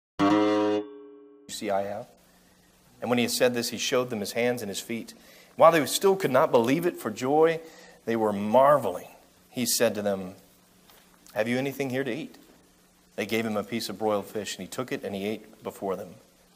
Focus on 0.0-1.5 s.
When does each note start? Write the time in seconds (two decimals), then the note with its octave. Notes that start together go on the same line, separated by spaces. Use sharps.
0.19 G2
0.30 G#2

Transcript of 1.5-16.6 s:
see I have. And when he had said this, he showed them his hands and his feet. While they still could not believe it for joy, they were marveling. He said to them, Have you anything here to eat? They gave him a piece of broiled fish, and he took it and he ate before them.